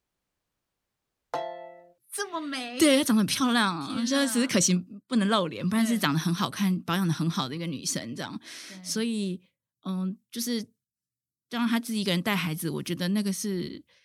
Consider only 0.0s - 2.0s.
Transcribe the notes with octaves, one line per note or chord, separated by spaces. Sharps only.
F3 E5 A5